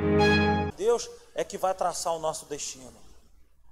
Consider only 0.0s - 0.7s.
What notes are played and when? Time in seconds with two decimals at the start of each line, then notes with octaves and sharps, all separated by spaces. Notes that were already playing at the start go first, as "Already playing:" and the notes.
Already playing: F2 D#3 G#3
0.20 G#5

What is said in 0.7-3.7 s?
Deus é que vai traçar o nosso destino.